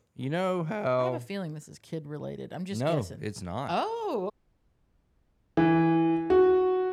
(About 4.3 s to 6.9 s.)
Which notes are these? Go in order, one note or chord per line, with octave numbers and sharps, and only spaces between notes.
E3
F#4